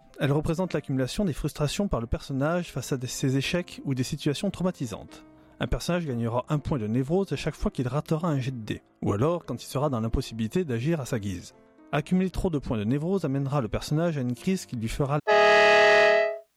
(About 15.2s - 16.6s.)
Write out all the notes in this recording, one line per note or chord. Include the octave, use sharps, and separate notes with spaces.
G#4 D#5 E5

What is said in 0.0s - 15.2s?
Elle représente l'accumulation des frustrations par le personnage face à ses échecs ou des situations traumatisantes. Un personnage gagnera un point de névrose à chaque fois qu'il ratera un jet de dés, ou alors quand il sera dans l'impossibilité d'agir à sa guise. Accumuler trop de points de névrose amènera le personnage à une crise qui lui fera